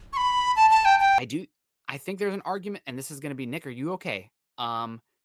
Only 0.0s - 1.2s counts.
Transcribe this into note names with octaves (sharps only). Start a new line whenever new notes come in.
C#6
B5
A5
A5
G5
G5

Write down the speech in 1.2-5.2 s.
I do. I think there's an argument, and this is going to be Nick. Are you okay? Um,